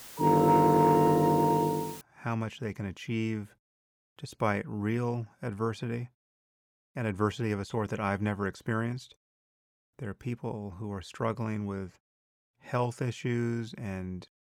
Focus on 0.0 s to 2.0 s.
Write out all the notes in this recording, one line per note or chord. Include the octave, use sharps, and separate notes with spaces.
G1 D#3 F4 A4 A#5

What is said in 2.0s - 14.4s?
how much they can achieve despite real adversity and adversity of a sort that I've never experienced. There are people who are struggling with health issues and